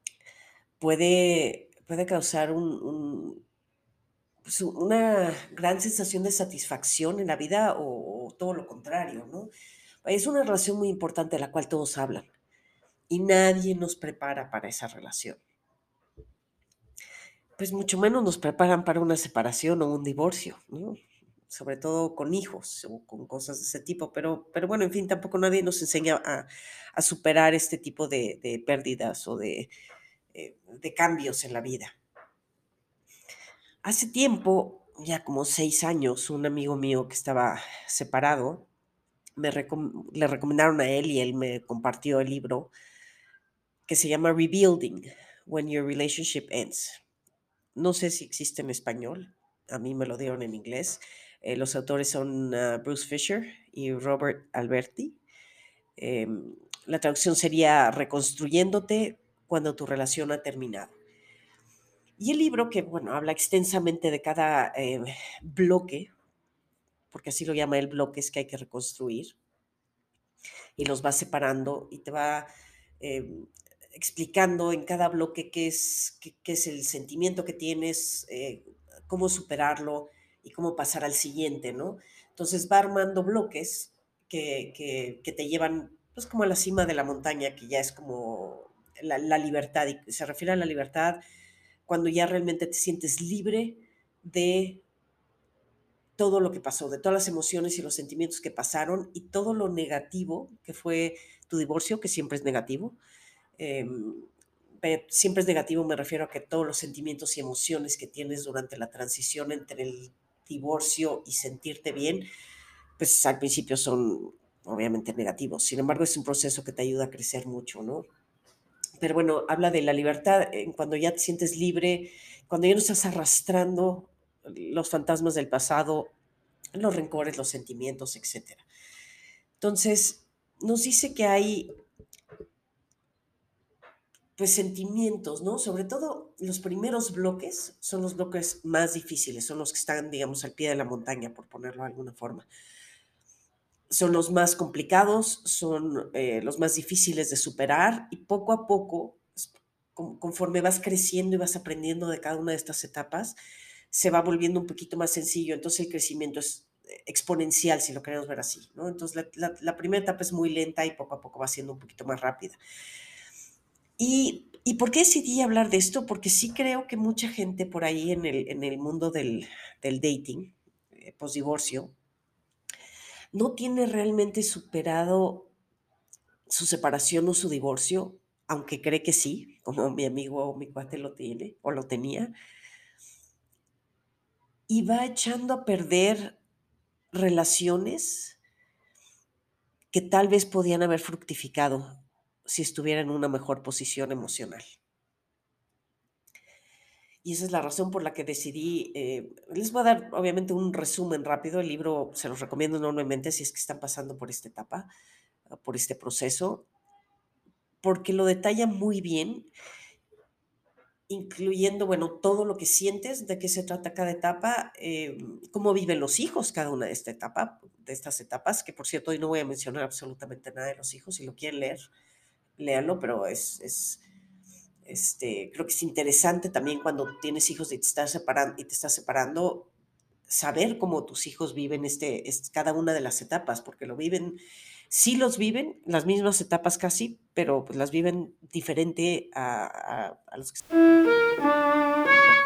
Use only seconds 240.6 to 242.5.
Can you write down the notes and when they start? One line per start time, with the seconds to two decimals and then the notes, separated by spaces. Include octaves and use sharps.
240.72 E4
241.08 A#4
241.42 D4
242.08 C#5